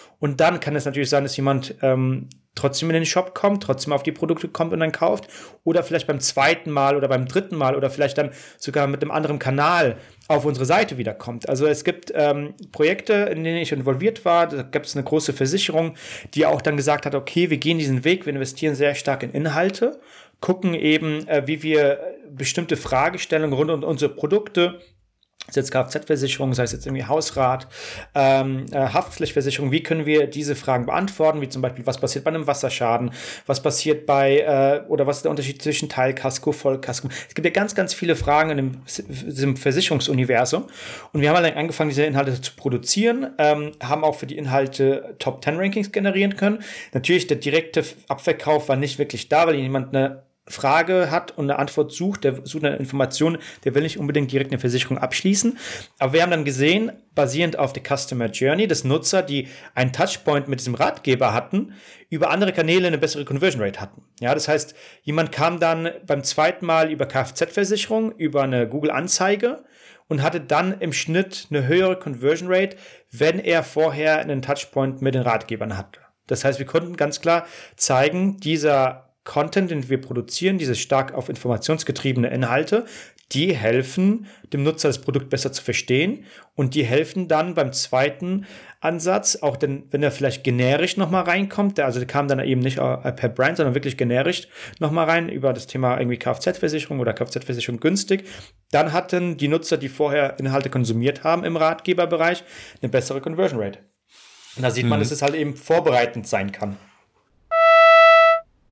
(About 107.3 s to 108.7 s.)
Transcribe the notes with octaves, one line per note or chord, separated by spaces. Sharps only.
E5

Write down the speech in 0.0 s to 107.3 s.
und dann kann es natürlich sein, dass jemand ähm, trotzdem in den Shop kommt, trotzdem auf die Produkte kommt und dann kauft. Oder vielleicht beim zweiten Mal oder beim dritten Mal oder vielleicht dann sogar mit einem anderen Kanal auf unsere Seite wiederkommt. Also es gibt ähm, Projekte, in denen ich involviert war. Da gibt es eine große Versicherung, die auch dann gesagt hat, okay, wir gehen diesen Weg, wir investieren sehr stark in Inhalte, gucken eben, äh, wie wir bestimmte Fragestellungen rund um unsere Produkte ist jetzt Kfz-Versicherung, sei es jetzt irgendwie Hausrat, ähm, äh, Haftpflichtversicherung, wie können wir diese Fragen beantworten, wie zum Beispiel, was passiert bei einem Wasserschaden, was passiert bei, äh, oder was ist der Unterschied zwischen Teilkasko, Vollkasko. Es gibt ja ganz, ganz viele Fragen in dem, diesem Versicherungsuniversum und wir haben dann angefangen, diese Inhalte zu produzieren, ähm, haben auch für die Inhalte Top 10 Rankings generieren können. Natürlich, der direkte Abverkauf war nicht wirklich da, weil jemand eine Frage hat und eine Antwort sucht, der sucht eine Information, der will nicht unbedingt direkt eine Versicherung abschließen. Aber wir haben dann gesehen, basierend auf der Customer Journey des Nutzer, die einen Touchpoint mit diesem Ratgeber hatten, über andere Kanäle eine bessere Conversion Rate hatten. Ja, das heißt, jemand kam dann beim zweiten Mal über Kfz-Versicherung, über eine Google-Anzeige und hatte dann im Schnitt eine höhere Conversion Rate, wenn er vorher einen Touchpoint mit den Ratgebern hatte. Das heißt, wir konnten ganz klar zeigen, dieser Content, den wir produzieren, diese stark auf informationsgetriebene Inhalte, die helfen dem Nutzer das Produkt besser zu verstehen und die helfen dann beim zweiten Ansatz, auch denn, wenn er vielleicht generisch nochmal reinkommt, der, also der kam dann eben nicht äh, per Brand, sondern wirklich generisch nochmal rein über das Thema irgendwie Kfz-Versicherung oder Kfz-Versicherung günstig, dann hatten die Nutzer, die vorher Inhalte konsumiert haben im Ratgeberbereich, eine bessere Conversion Rate. Und da sieht man, mhm. dass es halt eben vorbereitend sein kann.